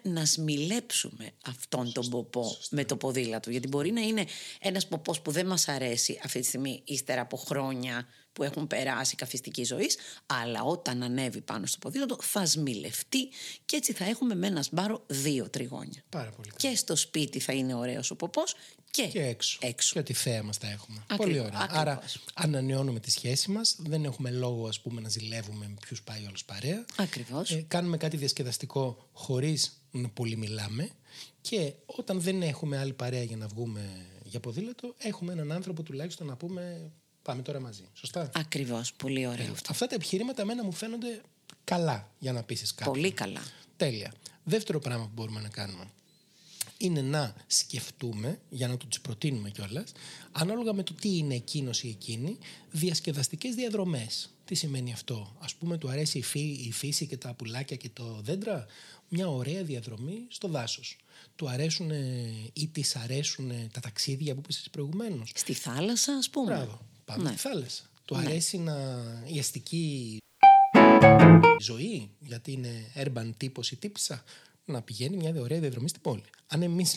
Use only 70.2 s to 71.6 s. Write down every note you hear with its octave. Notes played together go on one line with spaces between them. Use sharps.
G5
G#3 A3 B3 C#4 E4 F#4
D2 A2 C#5 F#5
G#2 E3 F3 G#3 A3 D#4
A#4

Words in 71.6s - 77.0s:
ζωή, γιατί είναι urban τύπος ή τύπησα, να πηγαίνει μια ωραία διαδρομή στην πόλη. Αν εμείς